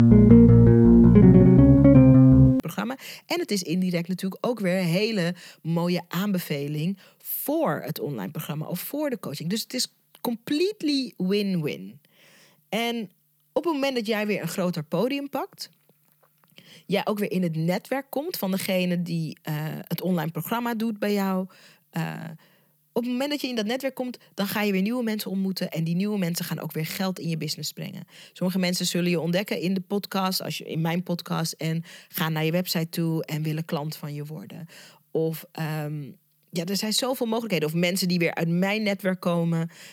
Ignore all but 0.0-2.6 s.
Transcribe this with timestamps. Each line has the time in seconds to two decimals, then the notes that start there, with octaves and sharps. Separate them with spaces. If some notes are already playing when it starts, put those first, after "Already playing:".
Already playing: A#2
0.11 A#1 G#3
0.30 A#1 A#3
0.49 A#2 A#3
0.67 A#2
0.85 A#1
1.04 A#1
1.15 G#3
1.22 C3 F#3
1.34 F#3
1.40 C3
1.46 F#3
1.58 C#2 C#4
1.77 C#2
1.85 C#4
1.95 C3 C4
2.14 C3
2.32 C#2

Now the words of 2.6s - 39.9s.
programma. En het is indirect natuurlijk ook weer een hele mooie aanbeveling voor het online programma of voor de coaching. Dus het is completely win-win. En op het moment dat jij weer een groter podium pakt, jij ook weer in het netwerk komt van degene die uh, het online programma doet bij jou. Uh, op het moment dat je in dat netwerk komt, dan ga je weer nieuwe mensen ontmoeten. En die nieuwe mensen gaan ook weer geld in je business brengen. Sommige mensen zullen je ontdekken in de podcast, als je in mijn podcast, en gaan naar je website toe en willen klant van je worden. Of um, ja, er zijn zoveel mogelijkheden. Of mensen die weer uit mijn netwerk komen,